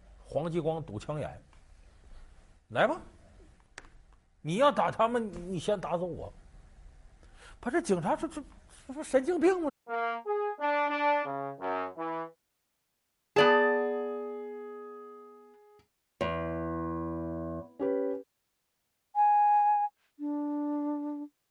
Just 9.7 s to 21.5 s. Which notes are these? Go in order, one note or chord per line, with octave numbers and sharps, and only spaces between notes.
A#3
G#4
D4
D4
C#3
F#2
E3
B3 G#4 D5 A5
E2
C#4 G4 B4
G#5
D4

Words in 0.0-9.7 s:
黄继光堵枪眼，来吧！你要打他们，你先打死我。把这警察说这这说神经病吗？